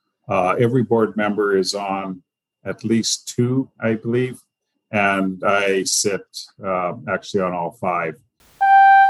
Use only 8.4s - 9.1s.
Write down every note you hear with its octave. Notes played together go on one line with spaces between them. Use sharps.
G5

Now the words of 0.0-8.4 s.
Uh, every board member is on at least two, I believe, and I sit uh, actually on all five.